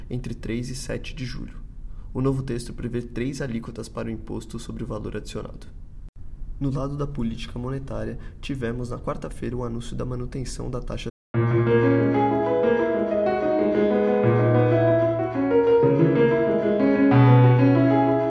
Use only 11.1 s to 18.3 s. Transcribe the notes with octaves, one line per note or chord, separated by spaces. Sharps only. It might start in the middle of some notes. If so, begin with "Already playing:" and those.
A#2
A#2
A#3
C#4
G#3
G#4
E4
B4
A#3
E4
G#3
D#5
F#4
D#4
G#3
G#3
B3
B3
A#2
D#4
B3
E4
E4
E4
F#4
C#4
A#4
A#4
C#3
E3
A#3
E4
G#3
G#3
C#4
C#4
B2
B3
F#4
C#4
E4
G#4
E4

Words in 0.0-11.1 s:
entre 3 e 7 de julho. O novo texto prevê três alíquotas para o imposto sobre o valor adicionado. No lado da política monetária, tivemos na quarta-feira o anúncio da manutenção da taxa